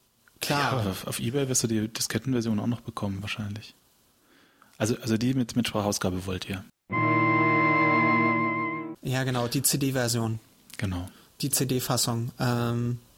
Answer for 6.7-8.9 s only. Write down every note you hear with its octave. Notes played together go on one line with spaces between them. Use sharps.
A#2 D#3 E4 C6